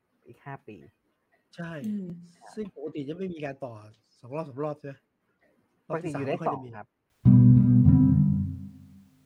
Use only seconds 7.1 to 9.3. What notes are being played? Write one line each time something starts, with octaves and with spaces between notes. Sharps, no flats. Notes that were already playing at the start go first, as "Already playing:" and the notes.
B2 G3 B3
B2 G3 B3
F#2 D3 G3 C4